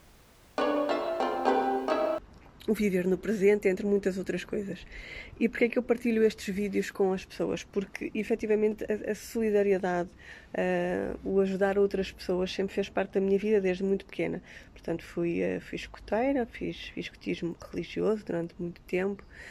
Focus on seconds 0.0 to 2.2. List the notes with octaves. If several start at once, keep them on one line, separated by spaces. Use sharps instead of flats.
D4 B4 C#5
F4 E5
C4 F4
C4 G4 B4
D#4 E4 E5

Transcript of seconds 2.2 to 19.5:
o viver no presente, entre muitas outras coisas. E porquê é que eu partilho estes vídeos com as pessoas? Porque, efetivamente, a, a solidariedade, uh, o ajudar outras pessoas sempre fez parte da minha vida desde muito pequena. Portanto, fui, uh, fui escoteira, fiz, fiz religioso durante muito tempo.